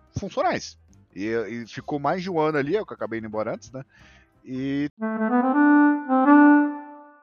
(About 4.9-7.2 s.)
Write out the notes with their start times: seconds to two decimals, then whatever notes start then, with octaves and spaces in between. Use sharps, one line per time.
5.00 A3
5.18 A3
5.30 B3
5.42 C4
5.54 D4
6.07 C4
6.25 D4